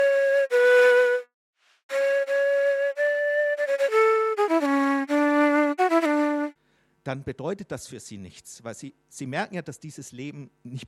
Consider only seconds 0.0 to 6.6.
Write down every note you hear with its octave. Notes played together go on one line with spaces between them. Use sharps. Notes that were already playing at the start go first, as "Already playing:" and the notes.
Already playing: C#5
B4
C#5
C#5
D5
D5
C#5
C#5
A4
G#4
E4
D4
C#4
D4
F#4
E4
E4
D4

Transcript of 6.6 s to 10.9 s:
dann bedeutet das für sie nichts, weil sie, sie merken ja, dass dieses Leben nicht